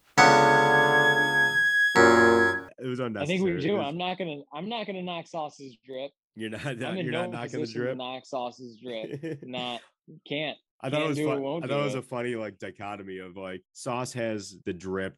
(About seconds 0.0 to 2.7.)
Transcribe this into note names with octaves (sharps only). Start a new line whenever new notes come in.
C#2 D3 B3 F#5 G#6
F#2 A#2